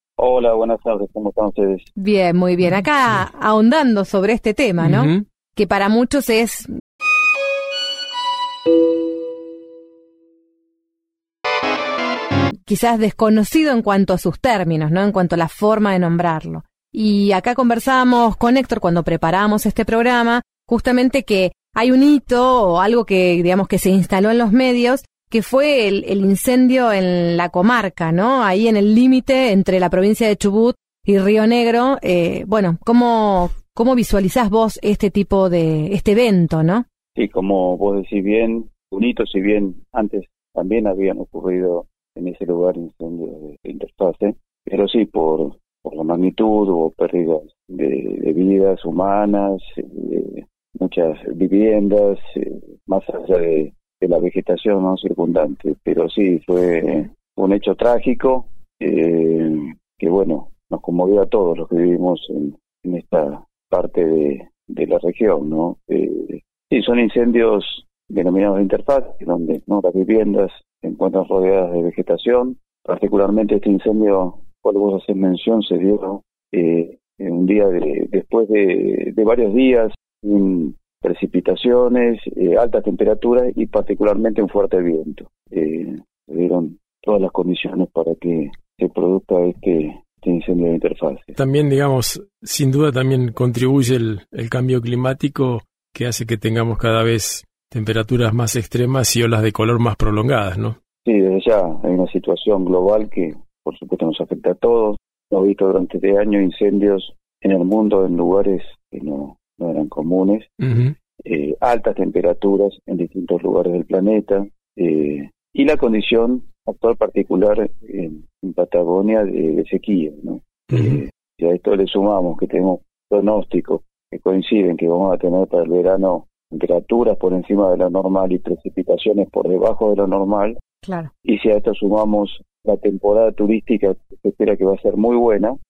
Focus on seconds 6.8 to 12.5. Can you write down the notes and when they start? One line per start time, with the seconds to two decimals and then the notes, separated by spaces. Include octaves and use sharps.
7.01 D#6
7.37 C#5
7.73 F#6
8.13 B5
8.66 E4 B4
11.44 A4 B4 D5 F#5 C6 D#6
11.63 C4 D#4 G#4 C#5 E5 F#5
11.78 D5
11.98 B3 E4 F5 C6
12.16 A4
12.31 G2 C#3 C4 C#4 F4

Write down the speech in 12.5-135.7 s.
quizás desconocido en cuanto a sus términos, ¿no? En cuanto a la forma de nombrarlo. Y acá conversábamos con Héctor cuando preparamos este programa, justamente que hay un hito o algo que, digamos, que se instaló en los medios, que fue el, el incendio en la comarca, ¿no? Ahí en el límite entre la provincia de Chubut y Río Negro. Eh, bueno, ¿cómo, ¿cómo visualizás vos este tipo de, este evento, no? Sí, como vos decís bien, un hito, si bien antes también habían ocurrido en ese lugar incendios de interfase, pero sí por, la magnitud hubo pérdidas de, vidas humanas, de muchas viviendas, eh, más allá de, de, la vegetación no circundante. Pero sí, fue un hecho trágico eh, que, bueno, nos conmovió a todos los que vivimos en, en esta parte de, de, la región, ¿no? Eh, son incendios denominados de interfaz, donde las viviendas se encuentran rodeadas de vegetación. Particularmente este incendio, cual vos haces mención, se dio eh, un día de, después de, de varios días sin precipitaciones, eh, altas temperaturas y particularmente un fuerte viento. Eh, se dieron todas las condiciones para que se produzca este, este incendio de. También, digamos, sin duda también contribuye el, el cambio climático que hace que tengamos cada vez temperaturas más extremas y olas de color más prolongadas, ¿no? Sí, desde ya hay una situación global que por supuesto nos afecta a todos. Hemos visto durante este año incendios en el mundo en lugares que no, no eran comunes, uh -huh. eh, altas temperaturas en distintos lugares del planeta eh, y la condición actual particular en, en Patagonia de, de, sequía. ¿no? Uh -huh. eh, si a esto le sumamos que tenemos pronósticos que coinciden que vamos a tener para el verano temperaturas por encima de lo normal y precipitaciones por debajo de lo normal, claro. y si a esto sumamos la temporada turística que se espera que va a ser muy buena,